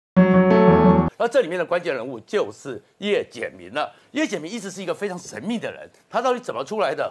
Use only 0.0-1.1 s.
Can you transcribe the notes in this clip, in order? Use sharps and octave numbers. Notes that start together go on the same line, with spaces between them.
F#3
F#3
A3
E2
F#3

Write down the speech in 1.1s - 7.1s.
而这里面的关键人物就是叶简明了。叶简明一直是一个非常神秘的人，他到底怎么出来的？